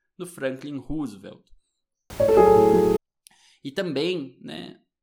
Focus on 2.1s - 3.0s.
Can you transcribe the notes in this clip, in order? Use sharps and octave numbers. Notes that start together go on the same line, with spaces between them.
A2 C#5
A4
F#3 G#4
A4
A2
F#3